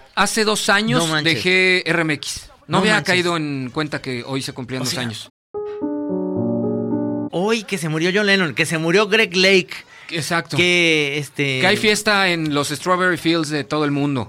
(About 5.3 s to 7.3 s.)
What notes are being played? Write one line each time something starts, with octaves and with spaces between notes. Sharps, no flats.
G#4
D4
F#3
A#2
G#4
D4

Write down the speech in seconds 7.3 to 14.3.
Hoy que se murió John Lennon, que se murió Greg Lake, Exacto. que este Que hay fiesta en los Strawberry Fields de todo el mundo.